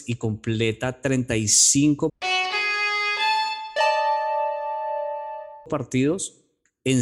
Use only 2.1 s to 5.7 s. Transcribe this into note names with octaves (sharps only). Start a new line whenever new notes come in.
F#4
G#4
A5
D5 D#5 A5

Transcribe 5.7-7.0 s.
partidos en